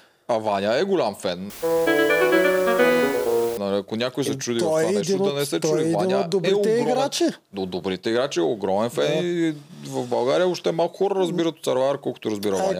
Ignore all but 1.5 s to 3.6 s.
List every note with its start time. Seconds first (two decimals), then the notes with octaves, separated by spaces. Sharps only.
1.63 E3
1.86 D3 E4
1.98 E4
2.09 E3 D4
2.21 F#4
2.32 F#3 E4
2.44 D4
2.66 A#3
2.79 E3 B3
2.91 E3
3.02 C#3
3.13 B2
3.25 A#2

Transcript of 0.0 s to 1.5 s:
А Ваня е голям фен.